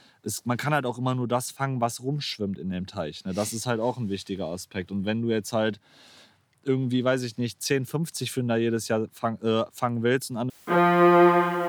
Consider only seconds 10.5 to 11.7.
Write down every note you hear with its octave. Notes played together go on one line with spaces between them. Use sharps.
F3